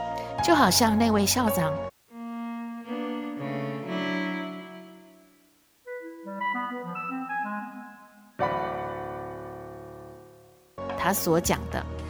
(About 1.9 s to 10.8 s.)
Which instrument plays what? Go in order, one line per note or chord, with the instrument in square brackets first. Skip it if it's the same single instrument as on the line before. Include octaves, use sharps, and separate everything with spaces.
[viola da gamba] A#3
A#3 B3 D4
C#3 A3
F#3 D4 E4
[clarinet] B4
E4
G3
B5
B3
B4
F3
E6
C4
G#5
G#3
B3
[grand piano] D1 D5 F#5 B5